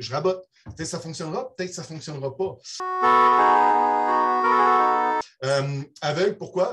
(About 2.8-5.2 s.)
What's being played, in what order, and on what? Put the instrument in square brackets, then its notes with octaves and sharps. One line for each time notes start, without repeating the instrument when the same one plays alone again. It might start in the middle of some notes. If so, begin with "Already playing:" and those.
Already playing: [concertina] F#4
B3 A4
A4
D#4 G#4
B3
F#4
B3 A#4
A4
G#4
A4
D#4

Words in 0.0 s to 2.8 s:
Je rabote. Peut-être ça fonctionnera, peut-être ça ne fonctionnera pas.